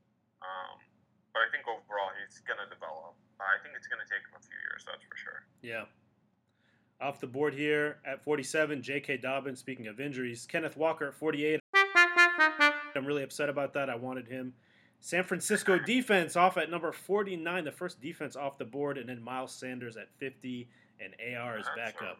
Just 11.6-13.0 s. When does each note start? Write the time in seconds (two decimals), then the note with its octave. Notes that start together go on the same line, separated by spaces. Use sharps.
11.75 G4
11.96 F4
12.17 F4
12.39 D#4
12.60 D4